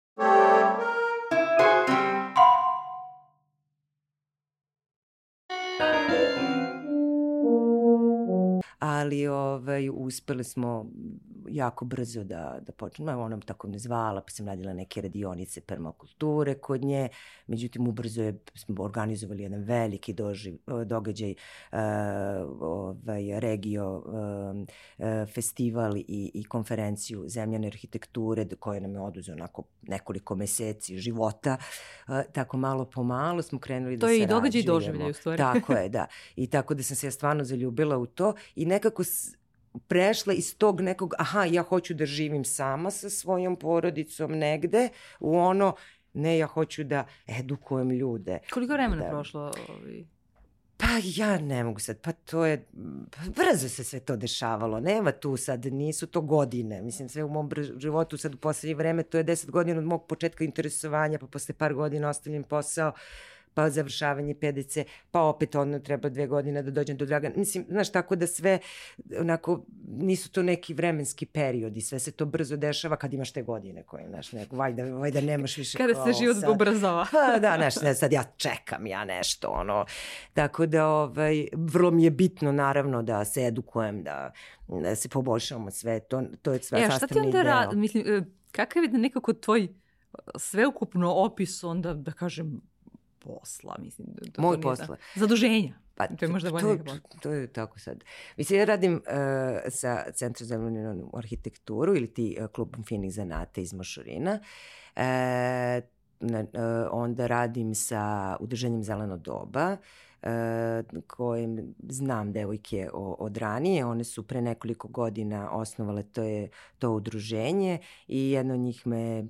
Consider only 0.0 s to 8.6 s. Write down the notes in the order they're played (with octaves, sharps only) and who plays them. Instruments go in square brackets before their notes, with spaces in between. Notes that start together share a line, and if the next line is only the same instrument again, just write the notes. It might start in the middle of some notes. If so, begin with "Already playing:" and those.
[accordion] G3 A3 C4 G4 A4 C#5
A#4
[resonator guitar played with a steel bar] E4
F#4 G#4 C5
G3 C4
[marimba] F5 F#5 B5 C6
[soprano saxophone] F#4
[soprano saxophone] D#4 [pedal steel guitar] B4 A#5 D#6 [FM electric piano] D#5 B5 G#6
[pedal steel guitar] D4 E4 C#5 [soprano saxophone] A#4
[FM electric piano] C#4 E4 B4 [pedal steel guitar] A4 C5 D5 [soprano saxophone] F5
[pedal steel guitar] E3 C4 F#4
[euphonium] D4
A#3
A#3
F#3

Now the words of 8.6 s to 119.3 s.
ali ovaj, uspeli smo jako brzo da, da počnemo, ona tako ne zvala, pa sam radila neke radionice permakulture kod nje, međutim ubrzo je, smo organizovali jedan veliki doživ, događaj, uh, ovaj, regio uh, festival i, i konferenciju zemljane arhitekture koje nam je oduzeo onako nekoliko meseci života, tako malo po malo smo krenuli to da se To je i događaj i doživljaj u stvari. Tako je, da. I tako da sam se ja stvarno zaljubila u to i nekako prešla iz tog nekog, aha, ja hoću da živim sama sa svojom porodicom negde, u ono, ne, ja hoću da edukujem ljude. Koliko vremena da, prošlo? Ovi? Pa ja ne mogu sad, pa to je, pa brzo se sve to dešavalo, nema tu sad, nisu to godine, mislim sve u mom životu sad u poslednje vreme, to je deset godina od mog početka interesovanja, pa posle par godina ostavljam posao, pa završavanje PDC, pa opet ono treba dve godine da dođem do Dragana. Mislim, znaš, tako da sve, onako, nisu to neki vremenski periodi, sve se to brzo dešava kad imaš te godine koje, znaš, neko, vajda, vajda nemaš više. Kada se život sad. ubrzava. Pa da, znaš, ne, sad ja čekam ja nešto, ono, tako da, ovaj, vrlo mi je bitno, naravno, da se edukujem, da, da se poboljšamo sve, to, to je sve e, sastavni deo. šta ti onda rad, mislim, e, kakav je nekako tvoj sveukupno opis onda, da kažem, posla, mislim. Da Moj posla. Da, zaduženja. Pa, to je možda bolje to, to je tako sad. Mislim, ja radim uh, sa Centrom za arhitekturu ili ti uh, klubom finih zanata iz Mošorina. Uh, uh, onda radim sa udruženjem Zeleno doba, uh, kojim znam devojke od ranije. One su pre nekoliko godina osnovale to, je, to udruženje i jedna od njih me